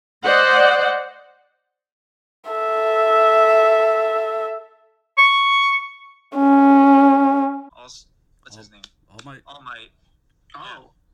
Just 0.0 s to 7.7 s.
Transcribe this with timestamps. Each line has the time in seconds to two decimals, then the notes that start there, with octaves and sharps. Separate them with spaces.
0.24 C5 D5 D#5 F#5
2.50 A4 E5
5.18 C#6
6.36 C#4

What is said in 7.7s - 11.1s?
All what's his name? All my All Might. Oh,